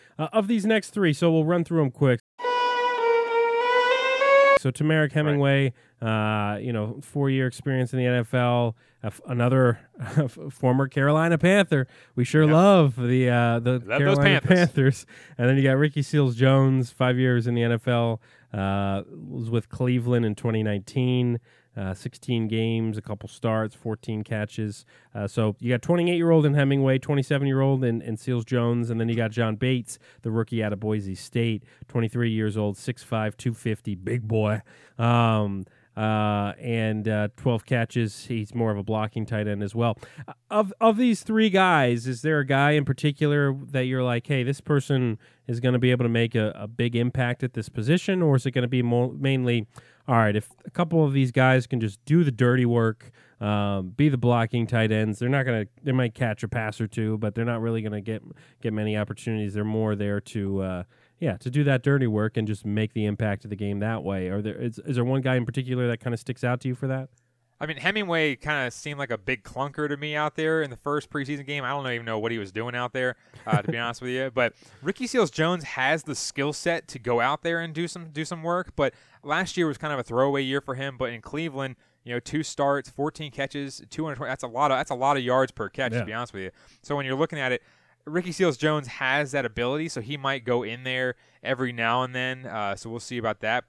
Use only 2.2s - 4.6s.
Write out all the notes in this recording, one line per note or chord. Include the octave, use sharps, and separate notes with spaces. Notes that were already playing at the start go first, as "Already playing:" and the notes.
B4
A#4
A#4
B4
C5
C#5